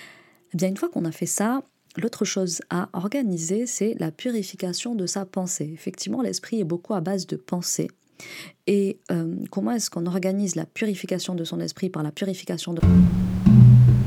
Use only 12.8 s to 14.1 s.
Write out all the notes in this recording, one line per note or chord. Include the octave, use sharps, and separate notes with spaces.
F2
D1
B1
B2
G2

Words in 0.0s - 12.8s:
eh bien une fois qu'on a fait ça, L'autre chose à organiser, c'est la purification de sa pensée. Effectivement, l'esprit est beaucoup à base de pensée. Et euh, comment est-ce qu'on organise la purification de son esprit par la purification de